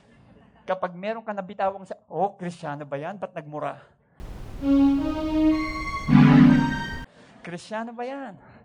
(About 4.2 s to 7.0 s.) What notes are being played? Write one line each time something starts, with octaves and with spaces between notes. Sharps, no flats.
C#4
D#4
C#6 C7
D3 E3 G3 G#3 B3 C#4
A#5 G6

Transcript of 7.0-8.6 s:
Kristyano ba yan?